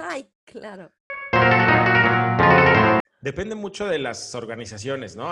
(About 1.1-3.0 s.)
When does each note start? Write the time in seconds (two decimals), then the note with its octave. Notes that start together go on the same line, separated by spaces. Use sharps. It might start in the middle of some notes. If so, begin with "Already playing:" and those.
Already playing: C#5
1.33 A#2 F#3 C5
1.42 A#4
1.51 A4
1.60 F#4
1.68 A#2 D#4
1.73 F#3
1.86 F#4
1.95 A#4
2.04 A#2 F#3
2.39 F2 C#3 F3 F4
2.50 F#4
2.58 A4
2.66 A#4
2.75 A2 F#3 C5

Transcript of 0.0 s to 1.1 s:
Ay, claro.